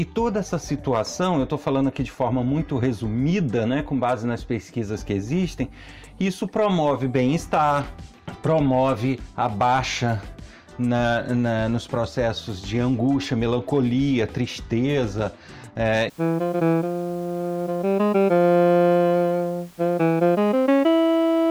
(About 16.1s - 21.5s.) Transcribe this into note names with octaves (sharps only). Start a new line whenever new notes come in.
E3
F3
F3
E3
F3
F3
G3
G#3
G3
F3
F3
E3
F3
G#3
C4
C#4
E4